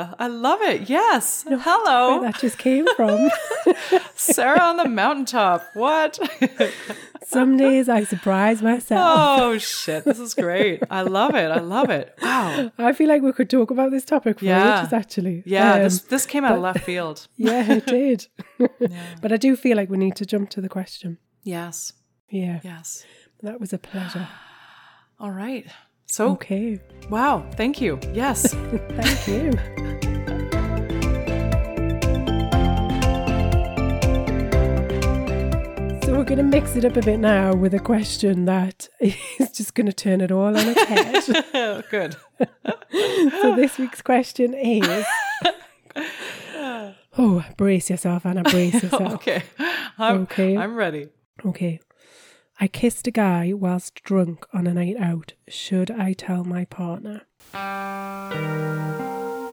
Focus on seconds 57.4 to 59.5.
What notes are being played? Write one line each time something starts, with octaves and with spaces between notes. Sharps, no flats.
G3
D#3 A#4 B4
C4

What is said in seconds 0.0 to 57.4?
I love it. Yes. Hello, Where that just came from. Sarah on the mountaintop. What? Some days I surprise myself. oh shit! This is great. I love it. I love it. Wow. I feel like we could talk about this topic for Yeah. ages, actually. Yeah. Um, this this came out of left field. yeah, it did. But I do feel like we need to jump to the question. Yes. Yeah, Yes. that was a pleasure. All right. So Okay, wow. Thank you. Yes. thank you. We're going to mix it up a bit now with a question that is just going to turn it all on its head. Good. so this week's question is Oh, brace yourself, Anna, brace yourself. Okay. I'm, Okay. I'm ready. Okay. I kissed a guy whilst drunk on a night out. Should I tell my partner?